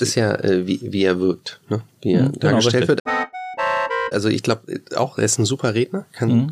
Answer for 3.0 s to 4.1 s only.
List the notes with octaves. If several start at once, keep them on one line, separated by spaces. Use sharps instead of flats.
B3 C4 A4 D#5 F#5 D#6
F#5
C5 C#5 E5 A5 A#5
A#4 C5 B5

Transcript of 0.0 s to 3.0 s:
das ist ja, äh, wie, wie er wirkt, ne? wie er mhm, dargestellt genau, wird.